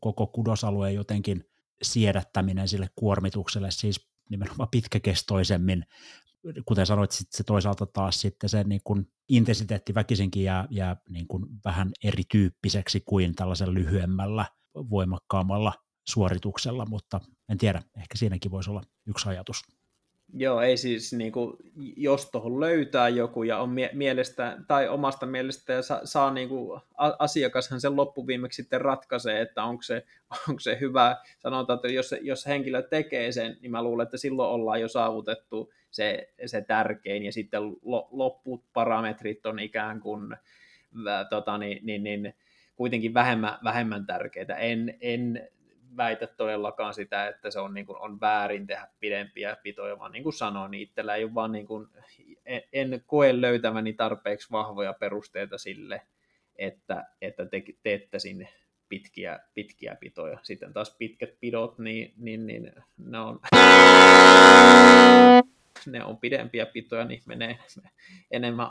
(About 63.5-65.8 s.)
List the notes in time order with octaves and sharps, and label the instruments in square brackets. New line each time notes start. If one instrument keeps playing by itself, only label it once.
[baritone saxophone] F#2 [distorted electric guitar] B3